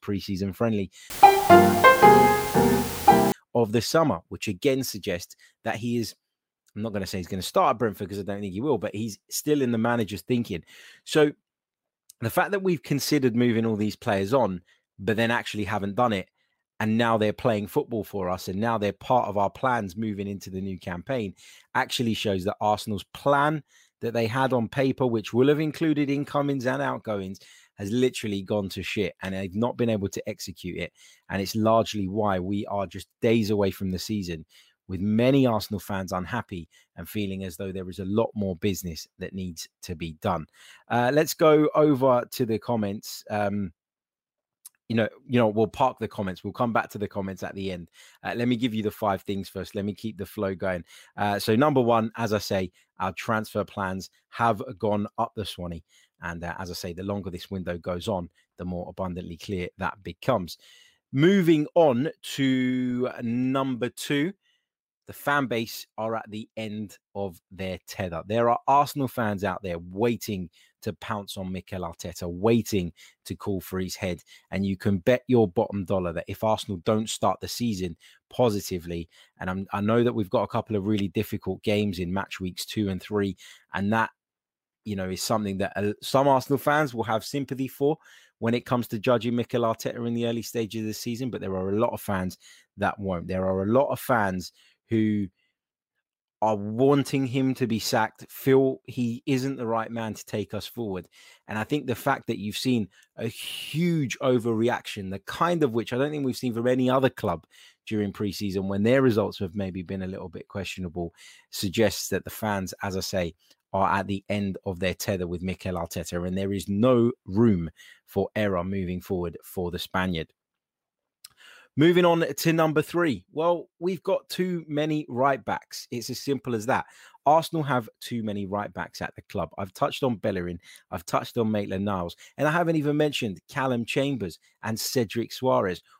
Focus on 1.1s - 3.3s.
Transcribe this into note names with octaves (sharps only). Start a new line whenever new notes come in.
G4 G5
G2 F3 A#3 F4 F5
C5 C6
E2 C3 G3 A#3 G#4 G#5
E2 C3 G3 A#3
C3 G3 A#3 E4 G4 G5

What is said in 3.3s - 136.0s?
of the summer, which again suggests that he is. I'm not going to say he's going to start at Brentford because I don't think he will, but he's still in the manager's thinking. So the fact that we've considered moving all these players on, but then actually haven't done it, and now they're playing football for us, and now they're part of our plans moving into the new campaign, actually shows that Arsenal's plan that they had on paper, which will have included incomings and outgoings, has literally gone to shit and they've not been able to execute it. And it's largely why we are just days away from the season with many Arsenal fans unhappy and feeling as though there is a lot more business that needs to be done. Uh, let's go over to the comments. Um, you know, you know, we'll park the comments. We'll come back to the comments at the end. Uh, let me give you the five things first. Let me keep the flow going. Uh, so, number one, as I say, our transfer plans have gone up the Swanee. And uh, as I say, the longer this window goes on, the more abundantly clear that becomes. Moving on to number two, the fan base are at the end of their tether. There are Arsenal fans out there waiting to pounce on Mikel Arteta, waiting to call for his head. And you can bet your bottom dollar that if Arsenal don't start the season positively, and I'm, i know that we've got a couple of really difficult games in match weeks two and three, and that you know, is something that uh, some Arsenal fans will have sympathy for when it comes to judging Mikel Arteta in the early stages of the season. But there are a lot of fans that won't. There are a lot of fans who are wanting him to be sacked, feel he isn't the right man to take us forward. And I think the fact that you've seen a huge overreaction, the kind of which I don't think we've seen from any other club during preseason when their results have maybe been a little bit questionable, suggests that the fans, as I say, are at the end of their tether with Mikel Arteta, and there is no room for error moving forward for the Spaniard. Moving on to number three. Well, we've got too many right backs. It's as simple as that. Arsenal have too many right backs at the club. I've touched on Bellerin, I've touched on Maitland Niles, and I haven't even mentioned Callum Chambers and Cedric Soares,